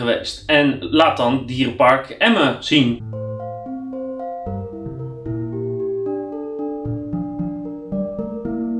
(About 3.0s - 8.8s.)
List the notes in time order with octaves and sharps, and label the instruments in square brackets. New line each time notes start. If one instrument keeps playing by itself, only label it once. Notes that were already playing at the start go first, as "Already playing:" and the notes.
Already playing: [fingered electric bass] A2
[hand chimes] C5
F5
C4
C5
F5
[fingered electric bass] G2 [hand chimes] A#4
[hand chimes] E4
[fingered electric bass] C3
[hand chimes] A#4
[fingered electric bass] A#2 [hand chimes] E4
[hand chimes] G4
G4
D4
A4
D4
[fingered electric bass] A#2 [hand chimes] D4
[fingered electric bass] F3 [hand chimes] D4
[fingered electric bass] F3 [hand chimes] D4
[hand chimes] A#4
[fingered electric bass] G3 [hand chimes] D5
[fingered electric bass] A3 [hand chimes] A#4
[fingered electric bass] A#3 [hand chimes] E4